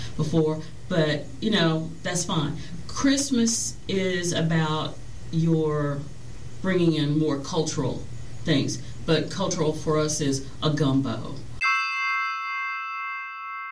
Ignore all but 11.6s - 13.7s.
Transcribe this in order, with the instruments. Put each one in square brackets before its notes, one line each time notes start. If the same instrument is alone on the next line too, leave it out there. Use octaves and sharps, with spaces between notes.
[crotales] C#6 E6 G6 C7 E7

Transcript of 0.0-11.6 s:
before, but you know that's fine. Christmas is about your bringing in more cultural things, but cultural for us is a gumbo,